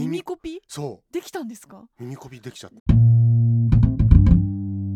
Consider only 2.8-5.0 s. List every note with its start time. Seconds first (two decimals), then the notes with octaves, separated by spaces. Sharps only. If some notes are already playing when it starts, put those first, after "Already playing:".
2.89 A#2
3.72 A#2
3.83 C3
3.99 A2
4.11 A2
4.15 G2
4.26 F2
4.31 G2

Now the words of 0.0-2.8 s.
耳コピそできたんですか？う耳コピできちゃった。